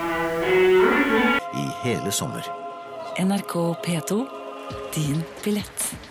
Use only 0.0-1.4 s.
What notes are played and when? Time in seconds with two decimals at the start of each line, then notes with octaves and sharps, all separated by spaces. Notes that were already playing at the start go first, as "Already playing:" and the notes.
Already playing: E3
0.42 F#3
0.88 D4
0.96 C#4
1.09 A3
1.15 B3
1.23 C#4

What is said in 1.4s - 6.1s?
i hele sommer. NRK P2. Din billett